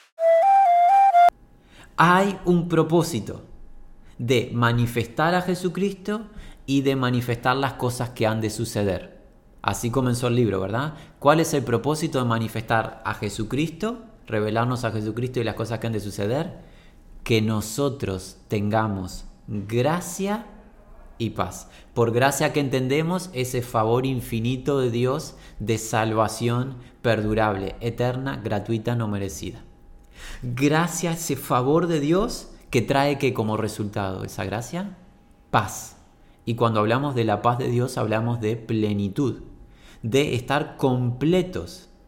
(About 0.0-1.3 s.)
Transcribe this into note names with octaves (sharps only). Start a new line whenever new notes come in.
E5
G5
F5
G5
F5